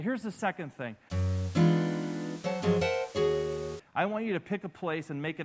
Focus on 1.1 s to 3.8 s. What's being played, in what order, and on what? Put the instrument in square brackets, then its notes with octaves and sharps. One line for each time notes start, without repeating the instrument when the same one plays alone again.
[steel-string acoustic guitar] F#2
E3 G#3 B3 D4 D#4 F4
F#3 C5 C#5 F#5 A5
G2 F3 F#3 G#4 C5 D#5
A#4 C5 E5 F#5 A5
D#2 F#4 G#4 C#5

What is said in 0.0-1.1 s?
here's the second thing